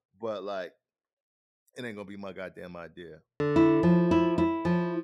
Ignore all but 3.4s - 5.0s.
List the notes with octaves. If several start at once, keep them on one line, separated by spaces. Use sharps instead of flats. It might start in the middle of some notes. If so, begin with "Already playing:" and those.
Already playing: D3
E4
F3
E4
E4
F3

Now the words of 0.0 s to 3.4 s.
But like, it ain't gonna be my goddamn idea.